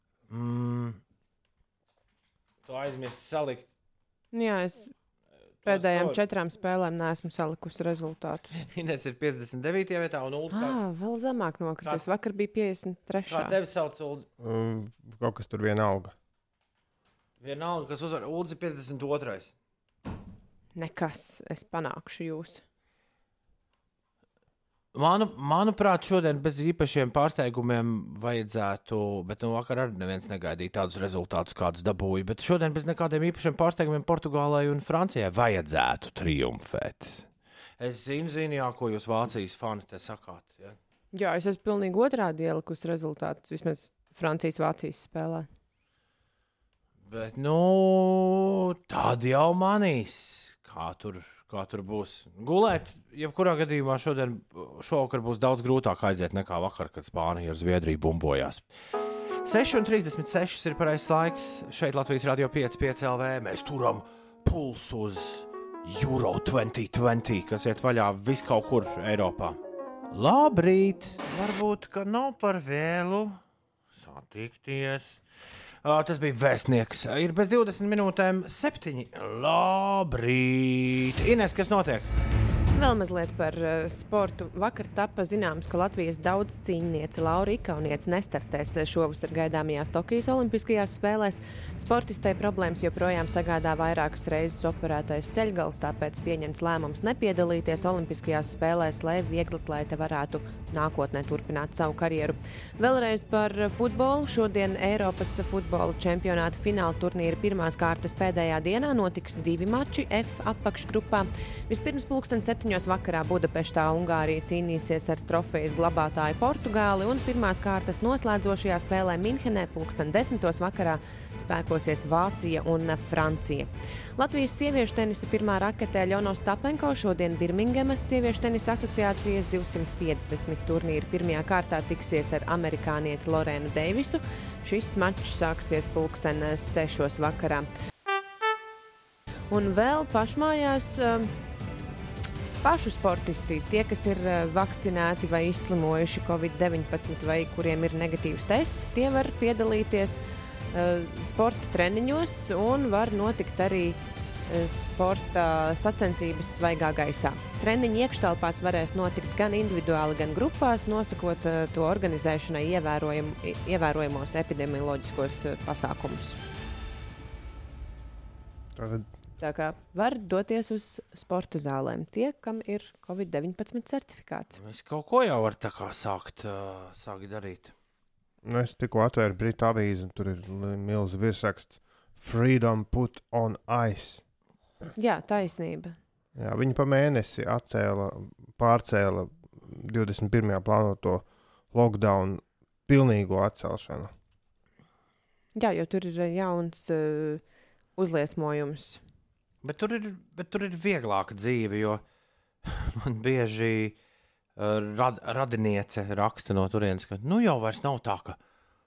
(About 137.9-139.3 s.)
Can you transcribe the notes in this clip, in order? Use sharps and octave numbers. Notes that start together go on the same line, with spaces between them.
G4
A4